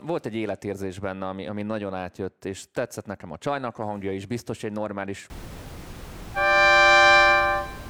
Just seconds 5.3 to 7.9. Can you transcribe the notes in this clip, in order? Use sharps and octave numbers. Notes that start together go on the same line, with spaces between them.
F4 D5 G5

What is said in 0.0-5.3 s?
volt egy életérzés benne, ami, ami nagyon átjött, és tetszett nekem a csajnak a hangja is, biztos egy normális